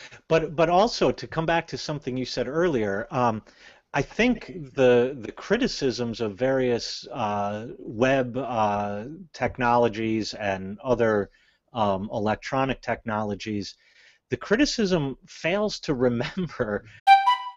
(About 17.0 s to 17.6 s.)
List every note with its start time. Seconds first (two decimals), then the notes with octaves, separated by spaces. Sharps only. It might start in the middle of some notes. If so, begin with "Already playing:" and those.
17.07 G5
17.27 B5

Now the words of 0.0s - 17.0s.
but but also to come back to something you said earlier, um, I think the the criticisms of various uh, web uh, technologies and other um, electronic technologies, the criticism fails to remember